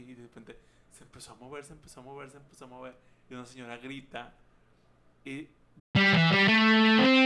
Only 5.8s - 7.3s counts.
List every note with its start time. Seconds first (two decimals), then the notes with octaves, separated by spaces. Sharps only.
5.96 G3
6.13 E3
6.31 G3
6.48 A3
6.99 C4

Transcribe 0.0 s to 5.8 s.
Y de repente se empezó a mover, se empezó a mover, se empezó a mover. Y una señora grita y